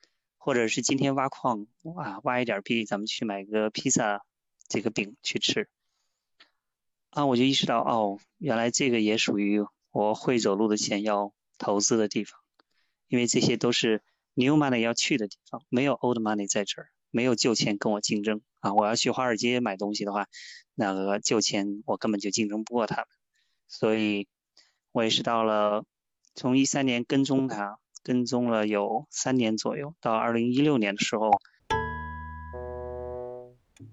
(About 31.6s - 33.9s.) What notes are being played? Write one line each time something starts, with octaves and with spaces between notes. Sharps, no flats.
D#2 A4 B5 G#6
B2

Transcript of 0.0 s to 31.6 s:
或者是今天挖矿哇挖一点币，咱们去买个披萨这个饼去吃啊，我就意识到哦，原来这个也属于我会走路的钱要投资的地方，因为这些都是 new money 要去的地方，没有 old money 在这儿。没有旧钱跟我竞争啊。我要去华尔街买东西的话，那个旧钱我根本就竞争不过他们。所以，我也是到了从一三年跟踪他，跟踪了有三年左右，到二零一六年的时候